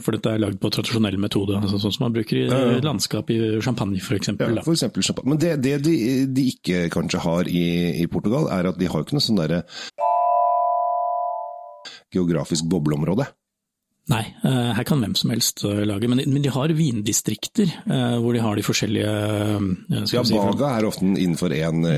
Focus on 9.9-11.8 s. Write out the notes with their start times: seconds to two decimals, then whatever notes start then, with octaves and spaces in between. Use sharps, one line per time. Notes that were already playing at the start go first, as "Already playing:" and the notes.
9.98 D5 E5 F5 A5 B5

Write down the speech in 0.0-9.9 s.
For dette er lagd på tradisjonell metode, altså sånn som man bruker i ja, ja. landskap i champagne f.eks. Ja, for eksempel champagne. Men det, det de, de, ikke kanskje har i, i, Portugal, er at de har ikke noe sånn der